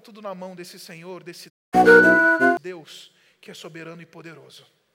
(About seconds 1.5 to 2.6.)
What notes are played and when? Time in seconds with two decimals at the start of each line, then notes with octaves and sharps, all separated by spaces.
1.74 B1 F#5
1.85 A#4 F#6
2.02 E4
2.40 C3 F4